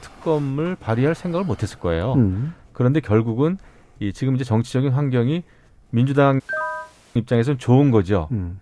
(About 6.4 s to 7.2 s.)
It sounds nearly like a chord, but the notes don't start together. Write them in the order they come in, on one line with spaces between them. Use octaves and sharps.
G6 D#5 D#6 B5